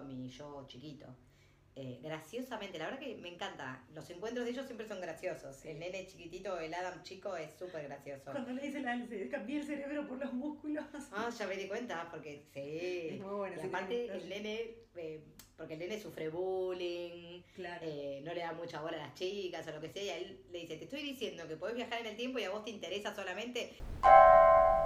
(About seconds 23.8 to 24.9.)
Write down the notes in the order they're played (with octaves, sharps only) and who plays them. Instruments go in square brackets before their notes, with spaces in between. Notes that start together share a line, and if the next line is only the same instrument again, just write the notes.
[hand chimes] D5 E5 F#5 G5 C6